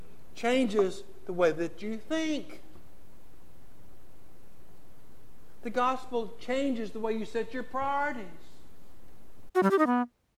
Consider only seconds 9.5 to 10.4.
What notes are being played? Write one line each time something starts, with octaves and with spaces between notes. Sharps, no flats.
F#4
G3
G4
D#4
B3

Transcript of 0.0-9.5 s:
changes the way that you think. The gospel changes the way you set your priorities.